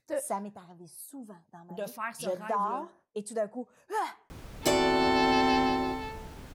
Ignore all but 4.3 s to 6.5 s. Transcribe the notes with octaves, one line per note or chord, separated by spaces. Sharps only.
E2 C4 F#4 A4 D5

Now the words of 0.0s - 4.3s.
ça m'est arrivé souvent dans ma De vie. faire ce Je dors et tout d'un coup, ah!